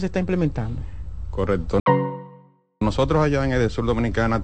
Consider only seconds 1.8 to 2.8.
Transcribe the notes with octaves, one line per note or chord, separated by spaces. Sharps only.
C#3 F#3 B4 A#5 C6